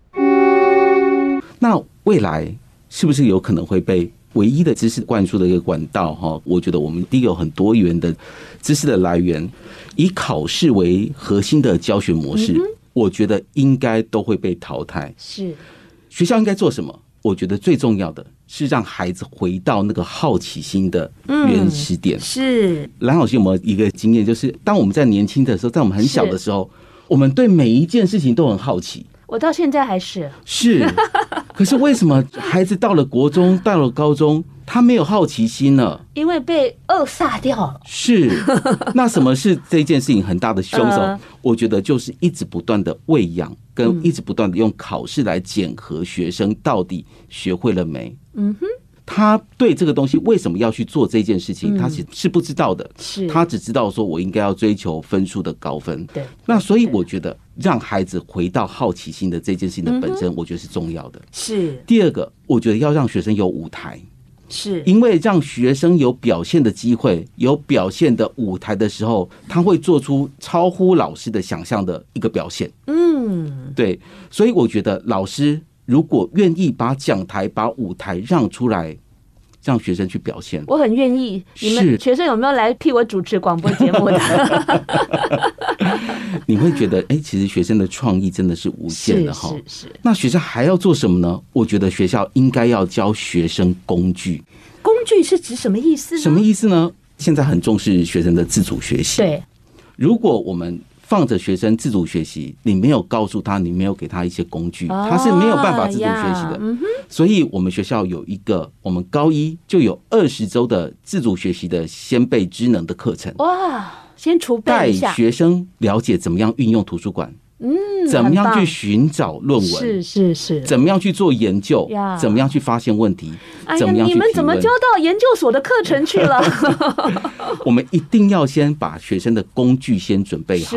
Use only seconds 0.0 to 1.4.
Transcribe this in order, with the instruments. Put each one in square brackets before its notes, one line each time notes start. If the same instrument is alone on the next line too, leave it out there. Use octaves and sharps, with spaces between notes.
[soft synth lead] C#4 [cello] F#4 [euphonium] G4